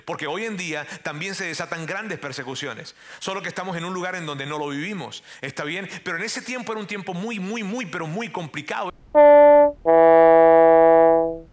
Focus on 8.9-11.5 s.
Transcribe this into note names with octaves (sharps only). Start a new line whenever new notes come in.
D4
E3